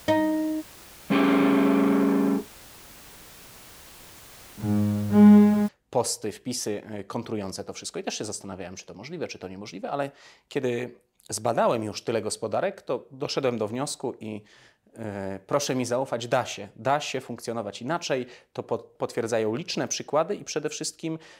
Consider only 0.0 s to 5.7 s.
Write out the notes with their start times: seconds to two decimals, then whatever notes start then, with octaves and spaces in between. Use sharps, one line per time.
0.08 D#4
1.10 G3 A3 C#4 F4 G4 G#4
4.58 G#2
5.11 G#3